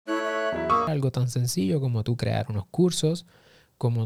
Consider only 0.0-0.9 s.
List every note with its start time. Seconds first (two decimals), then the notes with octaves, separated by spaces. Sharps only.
0.08 A3 E4 C#5 F#6
0.24 E5
0.52 E2 F#3 E4
0.70 A#3 C#6 D#6 E6